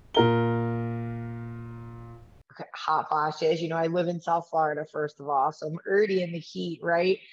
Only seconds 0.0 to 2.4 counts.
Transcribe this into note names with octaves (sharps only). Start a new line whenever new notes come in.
A#2 A#4 G7